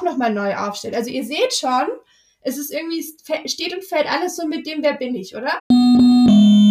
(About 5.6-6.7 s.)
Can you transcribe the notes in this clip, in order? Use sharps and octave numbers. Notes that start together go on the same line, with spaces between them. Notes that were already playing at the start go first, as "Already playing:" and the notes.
B3
B3
G#3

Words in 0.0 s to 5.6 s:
nochmal neu aufstellt. Also ihr seht schon, es ist irgendwie, es steht und fällt alles so mit dem, wer bin ich, oder?